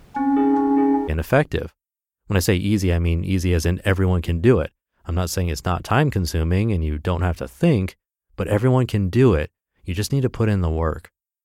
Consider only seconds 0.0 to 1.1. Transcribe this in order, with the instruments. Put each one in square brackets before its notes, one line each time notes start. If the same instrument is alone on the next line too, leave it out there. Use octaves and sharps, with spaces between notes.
[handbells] C4 [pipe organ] C#4
[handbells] D#4 G#4
[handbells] C4 [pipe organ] C#4
[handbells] D#4 G#4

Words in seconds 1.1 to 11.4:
and effective. When I say easy, I mean easy as in everyone can do it. I'm not saying it's not time consuming and you don't have to think, but everyone can do it. You just need to put in the work.